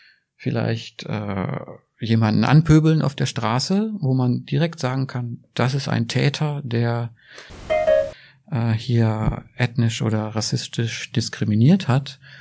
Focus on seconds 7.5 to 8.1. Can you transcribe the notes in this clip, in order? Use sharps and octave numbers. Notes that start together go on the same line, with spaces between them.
D#5 F5
C#5 D#5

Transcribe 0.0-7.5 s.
vielleicht äh, jemanden anpöbeln auf der Straße, wo man direkt sagen kann, das ist ein Täter, der